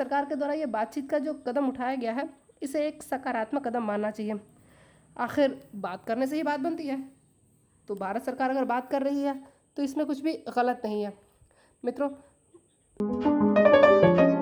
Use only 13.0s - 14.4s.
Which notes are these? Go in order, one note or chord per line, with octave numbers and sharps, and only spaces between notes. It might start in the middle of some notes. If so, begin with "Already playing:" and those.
Already playing: G#3
B3
D4
G#3
G#3 D#5
D5
D4 C#5
G4 D5
F3 C#5
C#4 D#5